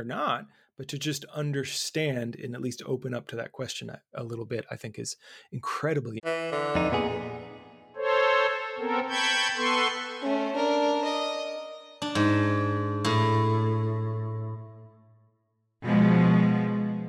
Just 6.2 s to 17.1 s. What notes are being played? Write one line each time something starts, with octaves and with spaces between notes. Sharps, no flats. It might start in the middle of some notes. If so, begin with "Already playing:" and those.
E3
D3
F2 D#4
A#2 B3 G#4
A4 C5 C#5
B3 C4 A4 A#4
G5 A5 B5 C#6 G6 G#6
B3 A4 B4 C6 C#6
A3 C#4
D4 A#4
D#5
D4
G#2
A2
B2 F3 G#3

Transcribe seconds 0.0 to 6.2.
not, but to just understand and at least open up to that question a, a little bit, I think is incredibly